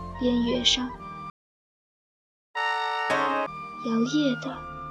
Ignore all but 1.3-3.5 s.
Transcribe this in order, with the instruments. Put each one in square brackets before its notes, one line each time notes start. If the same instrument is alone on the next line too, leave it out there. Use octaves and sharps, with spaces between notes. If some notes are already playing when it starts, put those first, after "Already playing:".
[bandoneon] A4 D5 F#5 [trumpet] A#5
[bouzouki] C#4 D#4 C#5 [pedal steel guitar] G#4 C5